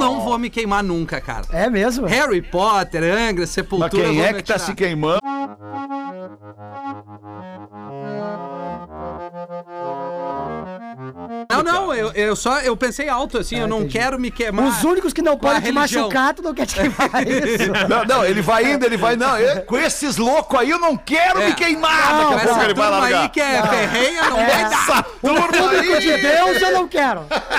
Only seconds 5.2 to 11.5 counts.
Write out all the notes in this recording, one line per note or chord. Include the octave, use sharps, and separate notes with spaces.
C#4
G#2
G#2
C#4
C#4
F#3
G#2
G#2
G#2
C#4
G#2
G#2
G#2
F#3
G#2
G#2
C#3
G#3
F3
C#3
F3
D#2
D#2
F3
F3
F3
F3
F3
C#3
F3
C#3
D#2
A#3
F#3
A#3
C3
F2
A#3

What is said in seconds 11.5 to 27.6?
Não, não, cara? eu, eu só eu pensei alto assim, eu não entendi. quero me queimar. Os únicos que não Com a podem te religião. machucar, tu não quer te queimar isso. Não, não, ele vai indo, ele vai. Não, eu- com esses loucos aí eu não quero É. me queimar. Não, Daqui a Essa pouco ele vai turma largar. aí que é ferrenha não vai dar. Essa turma Público de aí. Deus eu não quero.